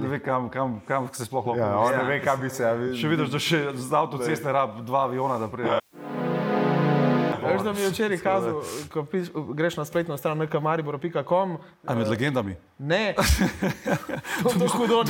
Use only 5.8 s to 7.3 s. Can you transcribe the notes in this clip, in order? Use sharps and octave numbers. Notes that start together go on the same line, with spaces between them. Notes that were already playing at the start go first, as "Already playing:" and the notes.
D3 F3 G#3 B3